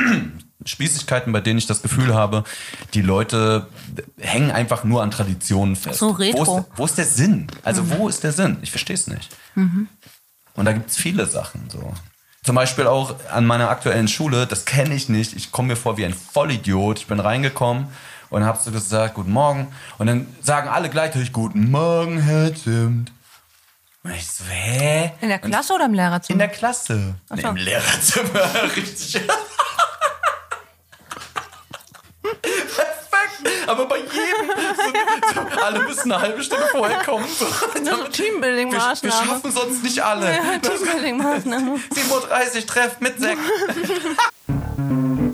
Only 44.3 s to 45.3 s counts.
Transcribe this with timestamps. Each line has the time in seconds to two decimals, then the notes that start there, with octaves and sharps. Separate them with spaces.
44.49 D1 A1 C#3
44.61 D1
44.78 C#3
44.90 C#3 C4
45.16 E1 D3 B3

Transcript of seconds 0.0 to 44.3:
Spießigkeiten, bei denen ich das Gefühl habe, die Leute hängen einfach nur an Traditionen fest. So retro. Wo ist, wo ist der Sinn? Also wo ist der Sinn? Ich verstehe es nicht. Und da gibt's viele Sachen so. Zum Beispiel auch an meiner aktuellen Schule, das kenne ich nicht. Ich komme mir vor wie ein Vollidiot. Ich bin reingekommen und habe so gesagt, guten Morgen. Und dann sagen alle gleichzeitig, guten Morgen, Herr Zimt. Und ich so, hä? In der Klasse oder im In Lehrerzimmer? der Klasse. Nee, so. Im Lehrerzimmer. Richtig. Perfekt. Aber bei jedem. So, so, alle müssen eine halbe Stunde vorher kommen. So. so Wir, wir schaffen sonst nicht alle. Ja, Teambuilding-Maßnahme. 7.30 Uhr Treff mit Sekt.